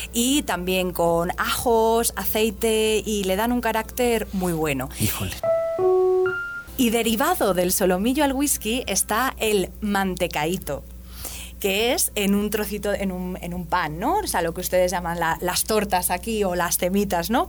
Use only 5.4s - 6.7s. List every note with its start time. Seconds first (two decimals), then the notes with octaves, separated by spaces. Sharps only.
5.43 E5
5.79 F#4
6.26 F6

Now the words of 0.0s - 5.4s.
y también con ajos, aceite y le dan un carácter muy bueno. Híjole.